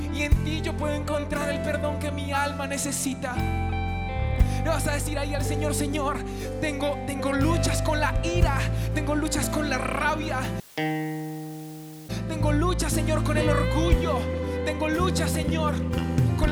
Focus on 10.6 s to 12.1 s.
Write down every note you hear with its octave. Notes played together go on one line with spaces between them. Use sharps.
D#3